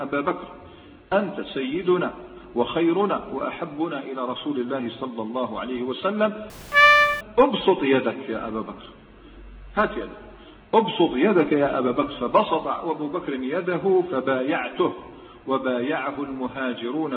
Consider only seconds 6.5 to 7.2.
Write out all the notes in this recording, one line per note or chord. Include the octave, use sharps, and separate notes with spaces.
D5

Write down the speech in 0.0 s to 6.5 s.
أبا بكر أنت سيدنا وخيرنا وأحبنا إلى رسول الله صلى الله عليه وسلم.